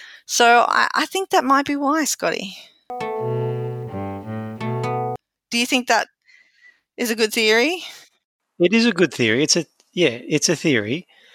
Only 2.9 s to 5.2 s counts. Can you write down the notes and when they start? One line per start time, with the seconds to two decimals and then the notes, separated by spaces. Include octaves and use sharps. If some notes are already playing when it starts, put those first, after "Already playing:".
Already playing: B3
3.00 A3
3.19 B2
3.90 G2
4.26 A2
4.60 B2 A3
4.83 B3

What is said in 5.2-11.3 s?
Do you think that is a good theory? It is a good theory. It's a yeah, it's a theory,